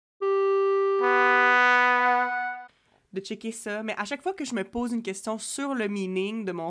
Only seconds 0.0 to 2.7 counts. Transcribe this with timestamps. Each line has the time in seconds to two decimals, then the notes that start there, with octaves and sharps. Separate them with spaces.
0.22 G4
1.01 B3
1.99 F#5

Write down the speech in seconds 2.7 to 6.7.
de checker ça. Mais à chaque fois que je me pose une question sur le meaning de mon